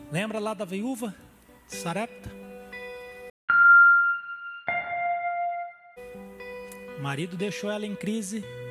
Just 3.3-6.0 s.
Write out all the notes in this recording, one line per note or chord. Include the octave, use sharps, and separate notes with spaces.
F6
F5